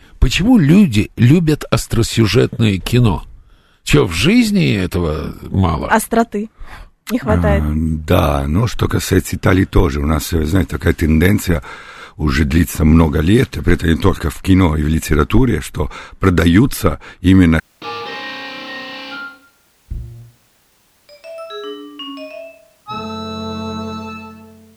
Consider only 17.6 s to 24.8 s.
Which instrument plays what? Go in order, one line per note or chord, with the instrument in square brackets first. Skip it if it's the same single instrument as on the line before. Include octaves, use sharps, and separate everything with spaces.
[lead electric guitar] A#4 G#5 [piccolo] D6
[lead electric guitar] C#4 C5 [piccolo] A#6
[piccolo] F6
[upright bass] A#2
[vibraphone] D5
E5
E6
G#4
D4
C#4
D#5
E5
[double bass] F#1 A3 [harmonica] A5 E6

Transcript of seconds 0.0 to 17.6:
почему люди любят остросюжетное кино? Что, в жизни этого мало? Остроты не хватает. А, да, ну, что касается Италии тоже, у нас, знаете, такая тенденция уже длится много лет, этом не только в кино и в литературе, что продаются именно